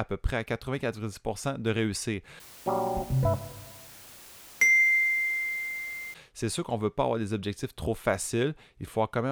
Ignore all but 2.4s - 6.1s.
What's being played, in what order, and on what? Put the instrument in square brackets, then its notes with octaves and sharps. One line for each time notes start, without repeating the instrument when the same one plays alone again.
[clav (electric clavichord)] A#1 F#3 G3
[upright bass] A#3
C3
[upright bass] G2 G#3 [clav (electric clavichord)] B4 E5
[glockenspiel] C7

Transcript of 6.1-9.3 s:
C'est sûr qu'on ne veut pas avoir des objectifs trop faciles, il faut quand même